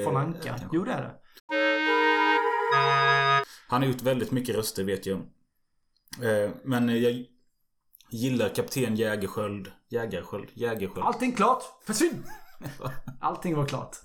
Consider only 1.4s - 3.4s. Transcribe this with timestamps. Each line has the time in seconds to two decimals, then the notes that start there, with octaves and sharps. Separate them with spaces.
1.50 D#4 A4 C#5
1.85 G#4 A#4 B5
2.71 C#3 D#6 G#6